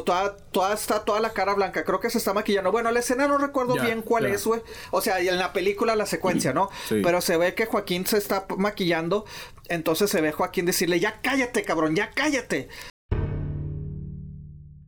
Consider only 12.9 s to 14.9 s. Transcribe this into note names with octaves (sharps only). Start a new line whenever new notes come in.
D1 F#2 A2